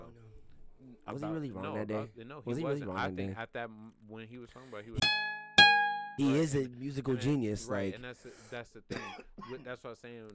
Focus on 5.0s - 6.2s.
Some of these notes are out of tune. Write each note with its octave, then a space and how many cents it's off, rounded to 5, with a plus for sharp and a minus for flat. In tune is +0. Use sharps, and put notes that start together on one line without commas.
G#5 +30
G#5 -15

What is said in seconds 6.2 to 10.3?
He right. is a musical and- genius. right? Like and that's the- that's the thing. With- that's what I'm saying.